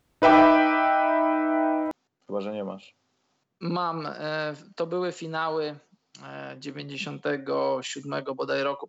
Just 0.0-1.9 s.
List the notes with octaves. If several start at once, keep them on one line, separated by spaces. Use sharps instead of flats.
D#4 B4 E5 G5 D6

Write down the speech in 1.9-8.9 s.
Chyba, że nie masz. Mam. E, to były finały 97 e, bodaj roku.